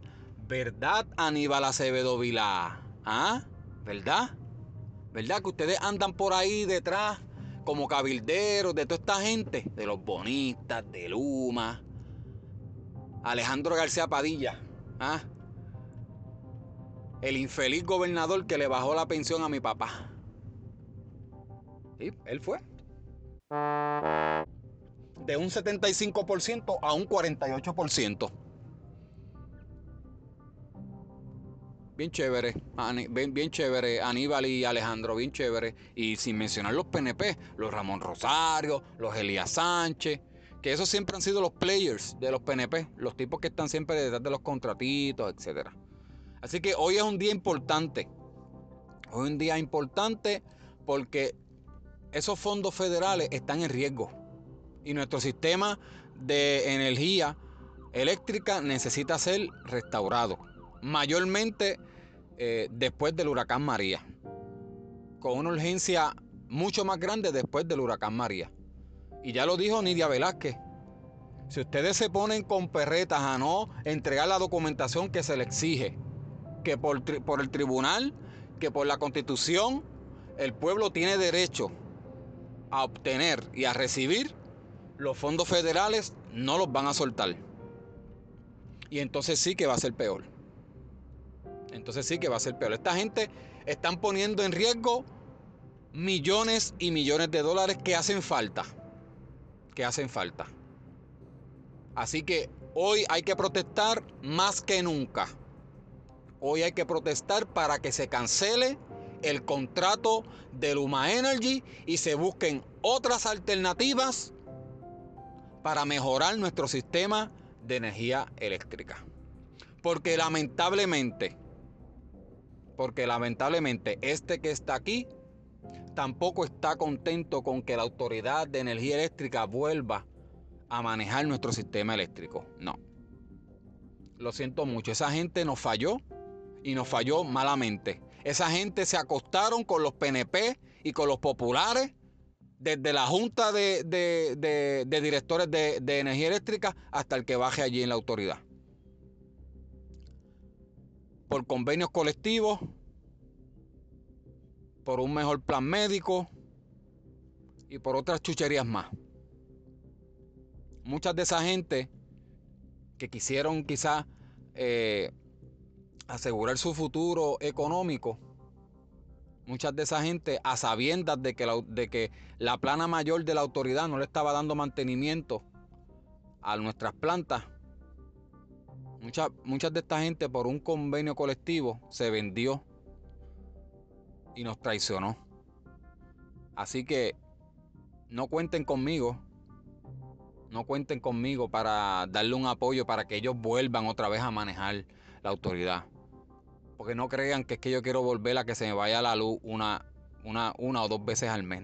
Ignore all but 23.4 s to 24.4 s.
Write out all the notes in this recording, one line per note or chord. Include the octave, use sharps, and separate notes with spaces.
D3
D#2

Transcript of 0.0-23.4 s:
¿Verdad Aníbal Acevedo Vilá? ¿Ah? ¿Verdad? ¿Verdad que ustedes andan por ahí detrás como cabilderos de toda esta gente, de los bonistas, de Luma, Alejandro García Padilla, ¿ah? el infeliz gobernador que le bajó la pensión a mi papá. Sí, él fue.